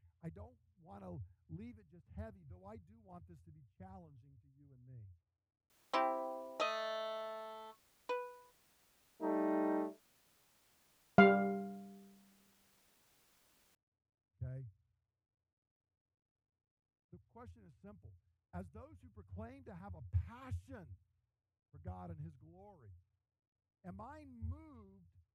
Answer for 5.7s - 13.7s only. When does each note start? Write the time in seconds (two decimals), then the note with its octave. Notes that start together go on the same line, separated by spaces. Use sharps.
5.93 C4 E4 G4
6.60 A3 D#5
8.09 B4
9.22 G3 A3 D#4
11.18 G3 F5